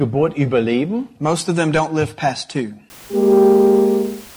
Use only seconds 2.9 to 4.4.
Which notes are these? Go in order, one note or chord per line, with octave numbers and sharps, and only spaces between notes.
G#3 A#3 G4